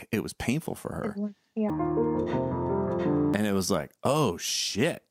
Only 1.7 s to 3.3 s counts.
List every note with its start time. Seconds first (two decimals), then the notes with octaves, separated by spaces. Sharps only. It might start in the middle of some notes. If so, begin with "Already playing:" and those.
Already playing: D#2 D#3
1.79 F4
1.97 A#3
2.15 F2
2.33 C3
2.51 F2
2.69 G3
2.87 F2
3.05 D3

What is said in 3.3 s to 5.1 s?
And it was like, oh shit.